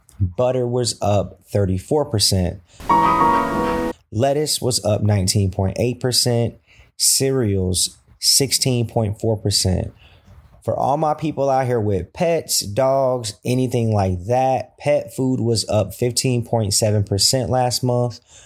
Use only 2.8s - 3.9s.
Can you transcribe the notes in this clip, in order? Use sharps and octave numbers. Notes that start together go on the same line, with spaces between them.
E3 G#3 C#4 A#5 C#6
B5 D#6
E3 A#3 C#4 A#5 C#6
E3 G#3 B3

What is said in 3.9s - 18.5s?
lettuce was up 19.8%, cereals 16.4%. For all my people out here with pets, dogs, anything like that, pet food was up 15.7% last month.